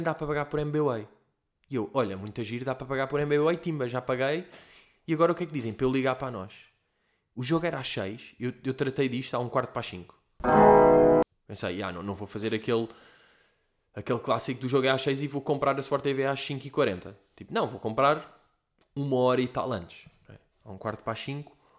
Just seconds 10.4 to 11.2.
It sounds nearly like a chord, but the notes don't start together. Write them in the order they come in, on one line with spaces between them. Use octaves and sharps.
B2 D#3 G#3 E3